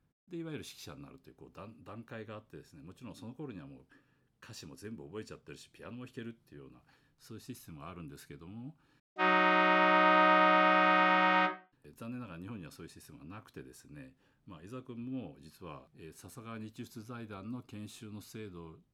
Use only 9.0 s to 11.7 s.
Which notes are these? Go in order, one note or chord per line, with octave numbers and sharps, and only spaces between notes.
F#3 D#4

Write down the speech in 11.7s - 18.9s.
残念ながら日本にはそういうシステムがなくてですね、まあ、伊沢君も実は、えー、笹川日出財団の研修の制度